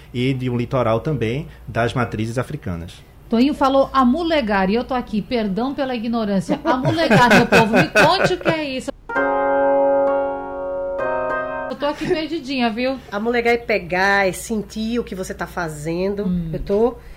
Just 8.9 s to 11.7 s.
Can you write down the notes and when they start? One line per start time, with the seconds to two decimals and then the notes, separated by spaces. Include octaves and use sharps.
9.09 A#4
9.15 C#3 F#3 G#4 C5
10.07 A#4 C#5
10.98 C3 F#3 C5 D#5
11.30 C5 D#5